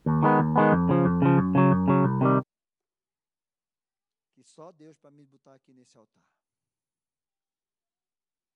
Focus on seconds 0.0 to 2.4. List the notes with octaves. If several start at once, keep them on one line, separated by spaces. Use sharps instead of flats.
D#2
D#3 G#3 B3
D#2
D#3 G#3 B3
F2
C#3 F3
F2
C#3 F3
F#2
C#3 F#3
F#2
C#3 F#3
C2
C3 D#3 G3